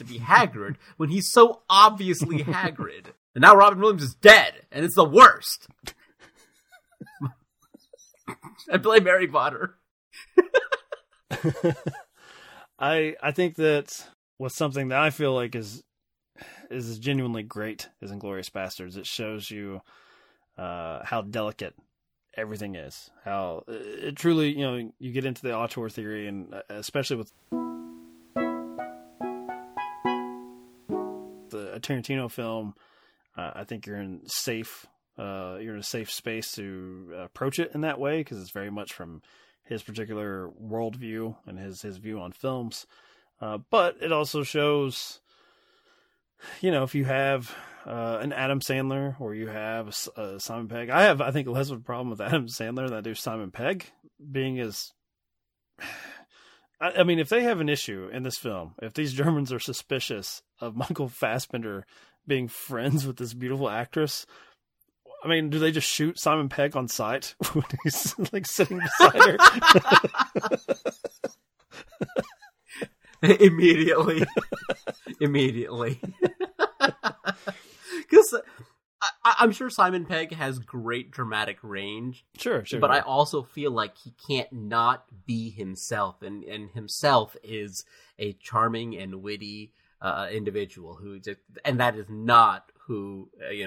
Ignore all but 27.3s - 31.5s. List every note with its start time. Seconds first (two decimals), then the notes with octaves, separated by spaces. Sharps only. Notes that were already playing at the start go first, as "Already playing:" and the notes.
27.52 B3 E4
28.36 B3 E4 C#5 E5
28.78 D#5 F#5
29.20 B3 F#4 E5 G#5
29.49 F#5 A5
29.77 G#5 B5
30.05 B3 F#4 G#5 B5
30.89 G#3 D#4 F#4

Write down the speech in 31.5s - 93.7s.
the, a Tarantino film, uh, I think you're in safe. Uh, you're in a safe space to approach it in that way because it's very much from his particular worldview and his his view on films. Uh, but it also shows, you know, if you have uh, an Adam Sandler or you have a, a Simon Pegg. I have, I think, less of a problem with Adam Sandler than I do Simon Pegg being as. I, I mean, if they have an issue in this film, if these Germans are suspicious of Michael Fassbender being friends with this beautiful actress, I mean, do they just shoot Simon Pegg on sight when he's like sitting beside her? immediately, immediately. Because I, am sure Simon Pegg has great dramatic range. Sure, sure. But I also feel like he can't not be himself, and and himself is a charming and witty uh, individual who just, and that is not who uh, you